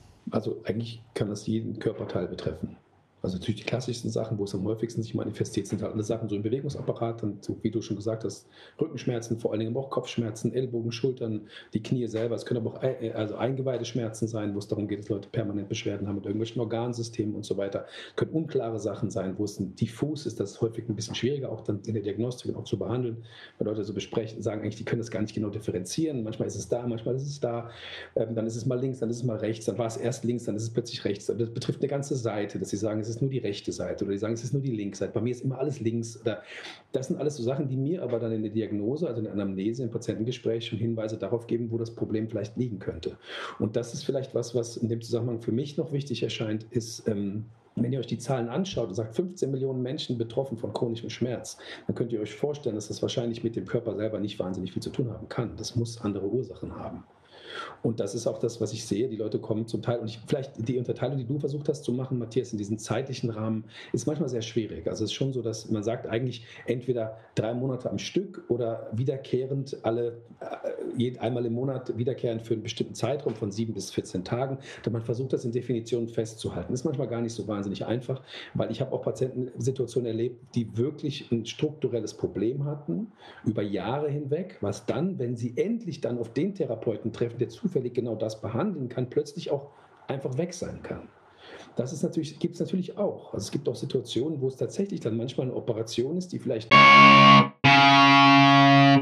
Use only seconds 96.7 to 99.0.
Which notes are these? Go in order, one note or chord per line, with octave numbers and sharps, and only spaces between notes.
C#2 C#5
C#3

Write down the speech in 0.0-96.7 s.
Also eigentlich kann das jeden Körperteil betreffen. Also natürlich die klassischsten Sachen, wo es am häufigsten sich manifestiert, sind halt alle Sachen so im Bewegungsapparat, dann so wie du schon gesagt hast, Rückenschmerzen, vor allen Dingen auch Kopfschmerzen, Ellbogen, Schultern, die Knie selber. Es können aber auch äh, also Eingeweide-Schmerzen sein, wo es darum geht, dass Leute permanent Beschwerden haben mit irgendwelchen Organsystemen und so weiter. Es können unklare Sachen sein, wo es ein diffus ist, das ist häufig ein bisschen schwieriger auch dann in der Diagnostik auch zu behandeln, weil Leute so besprechen, sagen eigentlich, die können das gar nicht genau differenzieren. Manchmal ist es da, manchmal ist es da, ähm, dann ist es mal links, dann ist es mal rechts, dann war es erst links, dann ist es plötzlich rechts. Das betrifft eine ganze Seite, dass sie sagen, es ist nur die rechte Seite oder die sagen, es ist nur die linke Seite. Bei mir ist immer alles links. Oder das sind alles so Sachen, die mir aber dann in der Diagnose, also in der Anamnese, im Patientengespräch schon Hinweise darauf geben, wo das Problem vielleicht liegen könnte. Und das ist vielleicht was, was in dem Zusammenhang für mich noch wichtig erscheint, ist, ähm, Wenn ihr euch die Zahlen anschaut und sagt, 15 Millionen Menschen betroffen von chronischem Schmerz, dann könnt ihr euch vorstellen, dass das wahrscheinlich mit dem Körper selber nicht wahnsinnig viel zu tun haben kann. Das muss andere Ursachen haben. Und das ist auch das, was ich sehe. Die Leute kommen zum Teil, und ich, vielleicht die Unterteilung, die du versucht hast zu machen, Matthias, in diesem zeitlichen Rahmen, ist manchmal sehr schwierig. Also es ist schon so, dass man sagt, eigentlich entweder drei Monate am Stück oder wiederkehrend alle, äh, einmal im Monat wiederkehrend für einen bestimmten Zeitraum von sieben bis 14 Tagen. Und man versucht das in Definitionen festzuhalten. Das ist manchmal gar nicht so wahnsinnig einfach, weil ich habe auch Patientensituationen erlebt, die wirklich ein strukturelles Problem hatten, über Jahre hinweg, was dann, wenn sie endlich dann auf den Therapeuten treffen, der zufällig genau das behandeln kann, plötzlich auch einfach weg sein kann. Das natürlich, gibt es natürlich auch. Also es gibt auch Situationen, wo es tatsächlich dann manchmal eine Operation ist, die vielleicht